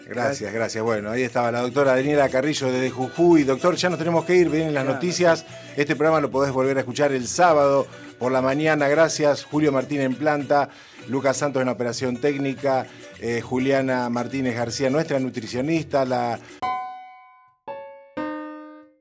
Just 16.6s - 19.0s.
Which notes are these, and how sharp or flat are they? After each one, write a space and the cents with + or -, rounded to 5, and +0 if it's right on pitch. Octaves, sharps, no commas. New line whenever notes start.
F#5 +15 C6 -45
C#5 +0 A5 +0
D#4 -35 C5 +0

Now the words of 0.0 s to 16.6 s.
Gracias, gracias. Bueno, ahí estaba la doctora Daniela Carrillo desde Jujuy. Doctor, ya nos tenemos que ir, vienen las claro. noticias. Este programa lo podés volver a escuchar el sábado por la mañana. Gracias, Julio Martín en planta, Lucas Santos en operación técnica, eh, Juliana Martínez García, nuestra nutricionista, la